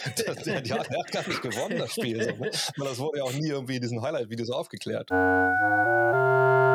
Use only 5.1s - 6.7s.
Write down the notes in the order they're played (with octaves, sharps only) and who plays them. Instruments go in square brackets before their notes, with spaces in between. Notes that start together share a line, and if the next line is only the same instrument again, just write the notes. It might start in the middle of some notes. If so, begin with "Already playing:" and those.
Already playing: [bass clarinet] F#2 [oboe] F#5
[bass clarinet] G#2
A#2
[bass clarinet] C3 [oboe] F5